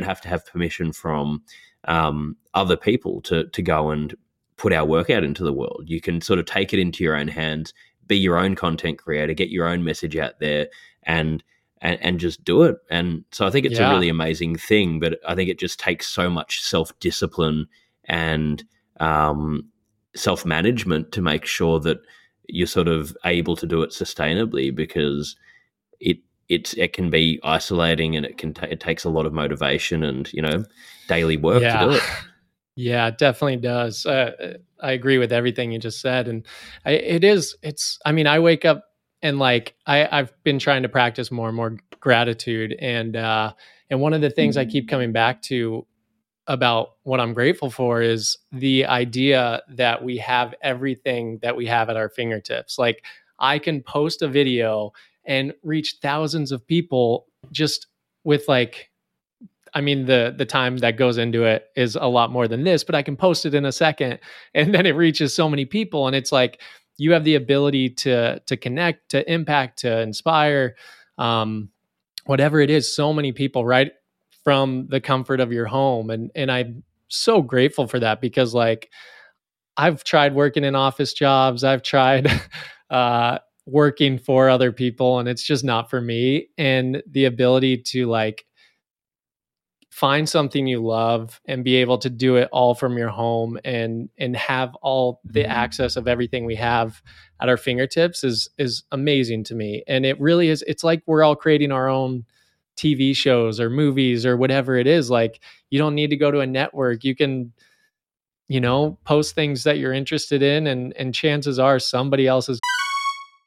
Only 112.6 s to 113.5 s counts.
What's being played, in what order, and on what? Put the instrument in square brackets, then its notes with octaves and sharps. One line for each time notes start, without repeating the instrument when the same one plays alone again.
[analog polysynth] B5
G6
F#6
C#6